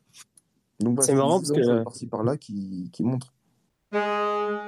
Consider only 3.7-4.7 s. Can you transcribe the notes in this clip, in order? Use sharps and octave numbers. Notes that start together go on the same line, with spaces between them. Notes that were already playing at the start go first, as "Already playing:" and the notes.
G#3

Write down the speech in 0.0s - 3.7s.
Donc, voilà, C'est marrant parce que- par-ci par-là qui, qui montrent.